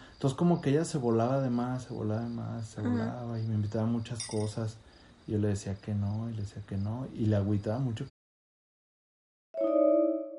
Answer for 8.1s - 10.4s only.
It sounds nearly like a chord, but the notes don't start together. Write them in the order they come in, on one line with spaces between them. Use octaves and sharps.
E5 C#5 E4 D#4 D5